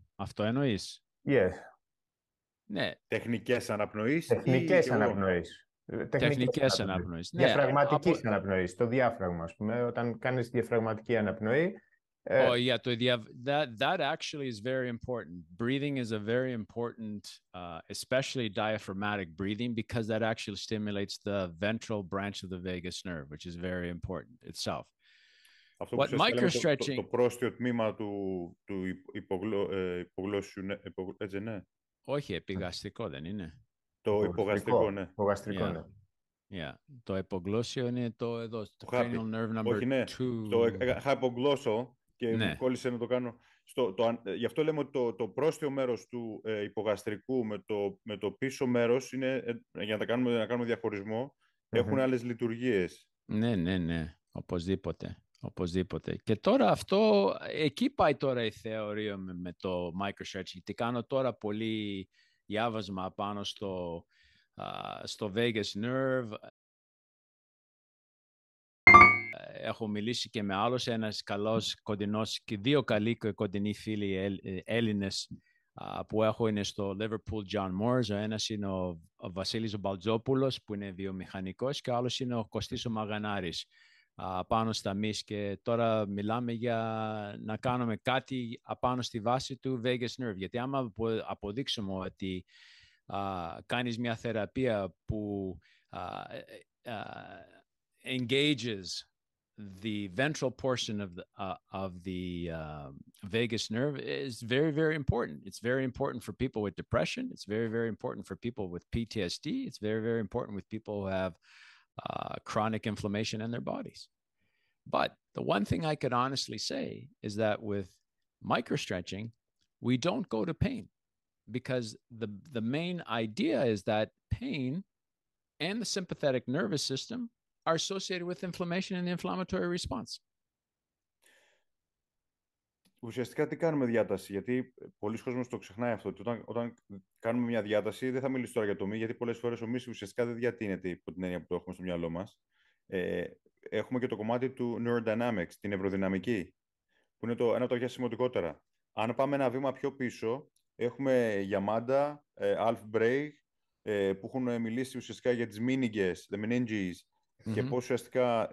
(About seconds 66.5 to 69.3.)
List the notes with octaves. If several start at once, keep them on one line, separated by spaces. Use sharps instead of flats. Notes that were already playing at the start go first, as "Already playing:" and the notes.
C7
D6
C#7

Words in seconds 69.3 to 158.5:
Έχω μιλήσει και με άλλους, ένας καλός κοντινός και δύο καλοί και κοντινοί φίλοι ε, Έλληνες uh, που έχω είναι στο Liverpool John Moores. Ο ένας είναι ο, ο Βασίλης Μπαλτζόπουλος που είναι βιομηχανικός και ο άλλος είναι ο Κωστής ο Μαγανάρης πάνω στα μυς και τώρα μιλάμε για να κάνουμε κάτι απάνω στη βάση του Vegas Nerve. Γιατί άμα αποδείξουμε ότι α, κάνεις μια θεραπεία που α, engages the ventral portion of the uh, of the uh, vagus nerve is very very important. It's very important for people with depression. It's very very important for people with PTSD. It's very very important with people who have uh, chronic inflammation in their bodies. But the one thing I could honestly say is that with microstretching, we don't go to pain because the, the main idea is that pain and the sympathetic nervous system are associated with inflammation and the inflammatory response. Ουσιαστικά τι κάνουμε διάταση, γιατί πολλοί κόσμοι το ξεχνάει αυτό. Όταν, όταν κάνουμε μια διάταση, δεν θα μιλήσω τώρα για το μη, γιατί πολλές φορές ο μης ουσιαστικά δεν διατείνεται υπό την έννοια που το έχουμε στο μυαλό μας. Ε, έχουμε και το κομμάτι του neurodynamics, την ευρωδυναμική, που είναι το, ένα από τα πιο σημαντικότερα. Αν πάμε ένα βήμα πιο πίσω, έχουμε Yamada, ε, Alf Break, ε, που έχουν μιλήσει ουσιαστικά για τις μήνυγκες, the meninges, και πώς ουσιαστικά